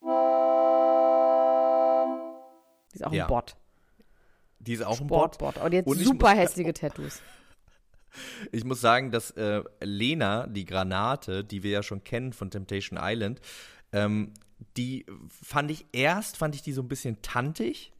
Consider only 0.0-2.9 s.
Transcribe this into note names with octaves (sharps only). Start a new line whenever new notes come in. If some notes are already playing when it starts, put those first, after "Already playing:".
C4 E4